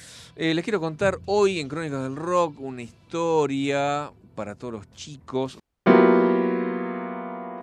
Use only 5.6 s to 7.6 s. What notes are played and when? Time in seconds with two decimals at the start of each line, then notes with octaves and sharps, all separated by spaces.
5.86 F#3 A#3 B3 E4 F4 G4